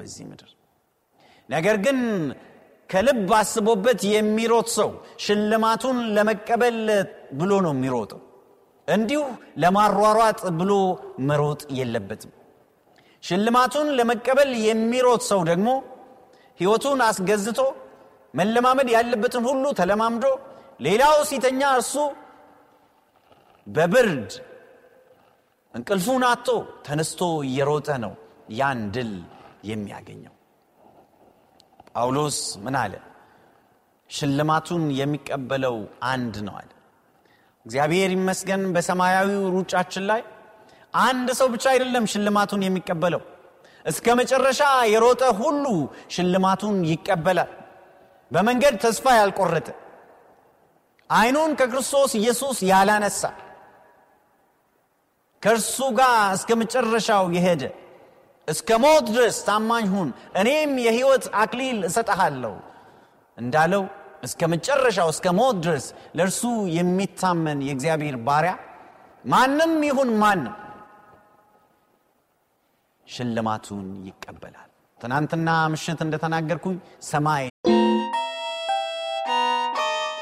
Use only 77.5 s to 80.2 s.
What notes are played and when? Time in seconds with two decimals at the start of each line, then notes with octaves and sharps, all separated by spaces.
77.65 A3 C4 F4 B4 A#5
78.13 E5 A#5
78.69 G5
79.25 B3 A#5
79.75 A4 D#5 C#6 D6